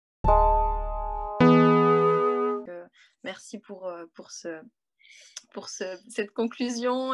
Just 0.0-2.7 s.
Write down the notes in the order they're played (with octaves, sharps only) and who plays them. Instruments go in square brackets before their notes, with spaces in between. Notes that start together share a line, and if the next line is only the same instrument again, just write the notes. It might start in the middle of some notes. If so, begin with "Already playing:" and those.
[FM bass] D1 [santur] G#3 A5
[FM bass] E3 [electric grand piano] B3 [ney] G#4